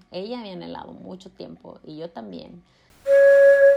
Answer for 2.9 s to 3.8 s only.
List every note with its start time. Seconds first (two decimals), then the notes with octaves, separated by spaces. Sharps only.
3.07 C#5